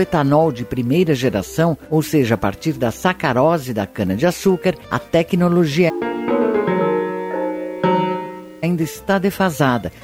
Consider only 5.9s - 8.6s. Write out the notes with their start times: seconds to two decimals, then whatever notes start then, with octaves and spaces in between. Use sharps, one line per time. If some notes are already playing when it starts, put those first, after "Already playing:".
Already playing: D4 F4 A4
6.02 A#3
6.28 B3 D#4 F#4 A#4 C#5
6.41 A3
6.54 G#3
6.67 F#3
6.79 D#4 F#4 A#4 C#5
7.31 D#4 G4 C5 D#5
7.83 F#3 D#4 G4 C5 D#5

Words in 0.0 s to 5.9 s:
etanol de primeira geração, ou seja, a partir da sacarose da cana-de-açúcar, a tecnologia